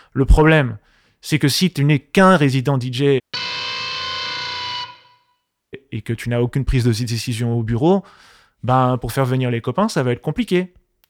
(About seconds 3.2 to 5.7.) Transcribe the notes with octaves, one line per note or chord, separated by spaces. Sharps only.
B4 C5